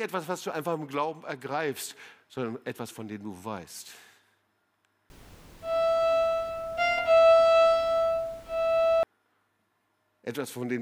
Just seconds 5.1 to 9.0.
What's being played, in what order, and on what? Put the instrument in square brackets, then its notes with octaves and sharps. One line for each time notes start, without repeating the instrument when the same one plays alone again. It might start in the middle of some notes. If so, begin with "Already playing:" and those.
[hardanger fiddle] E5
F5
E5
E5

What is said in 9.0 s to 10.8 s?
Etwas, von dem